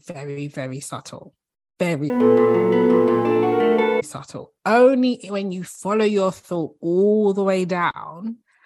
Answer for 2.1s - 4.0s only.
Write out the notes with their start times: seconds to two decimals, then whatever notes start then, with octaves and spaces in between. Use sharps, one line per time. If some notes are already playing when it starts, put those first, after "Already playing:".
Already playing: B3
2.20 A#2 A4
2.37 A#2
2.54 F#3
2.72 B3
2.90 A#2
3.08 A#2
3.25 D4 A4
3.43 F#4
3.52 A#4
3.60 A3
3.77 A4 B4